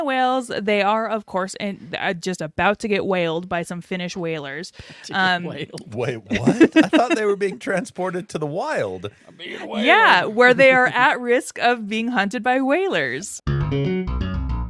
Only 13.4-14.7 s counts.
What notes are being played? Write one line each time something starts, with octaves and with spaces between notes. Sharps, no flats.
C#2
G1
C#3
F#3
B1
F#2
C2
A#1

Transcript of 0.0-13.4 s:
whales. They are, of course, in, uh, just about to get whaled by some Finnish whalers. Um, Wait, what? I thought they were being transported to the wild. yeah, where they are at risk of being hunted by whalers.